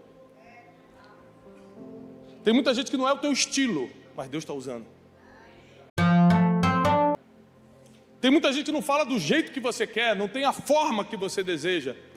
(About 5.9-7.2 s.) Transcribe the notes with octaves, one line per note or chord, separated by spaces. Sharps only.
F3
A3
C4
D4